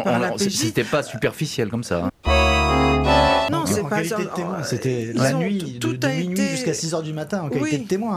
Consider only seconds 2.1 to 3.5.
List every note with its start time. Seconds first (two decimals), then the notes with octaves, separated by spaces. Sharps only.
2.26 D2 A#3 E4 F#4 C#5 B5 D#6
2.68 C4 G#4
3.05 C4 C#4 F#4 B4 D5 E5 A5